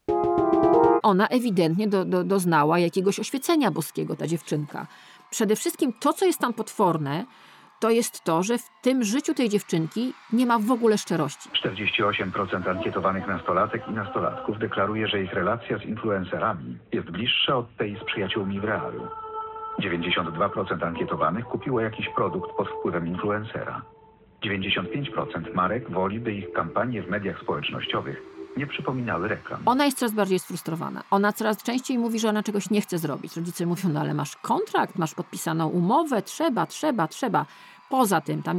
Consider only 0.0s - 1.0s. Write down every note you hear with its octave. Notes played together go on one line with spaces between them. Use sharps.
F4 G#4
F4 G#4
E4 G4
E4 G4
F4 G#4
G4 A#4
F4 G#4